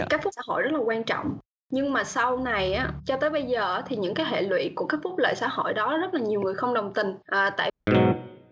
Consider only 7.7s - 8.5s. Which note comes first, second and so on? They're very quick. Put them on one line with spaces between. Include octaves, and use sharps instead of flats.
G#2 B2 F#3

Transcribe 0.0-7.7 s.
Dạ. các phúc xã hội rất là quan trọng nhưng mà sau này á cho tới bây giờ thì những cái hệ lụy của các phúc lợi xã hội đó rất là nhiều người không đồng tình à, tại